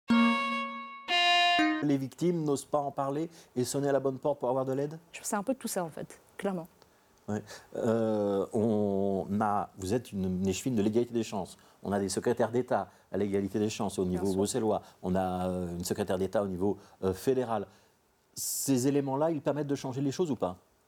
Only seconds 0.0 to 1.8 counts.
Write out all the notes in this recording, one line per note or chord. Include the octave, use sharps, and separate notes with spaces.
A#3 C#5
F4
D#4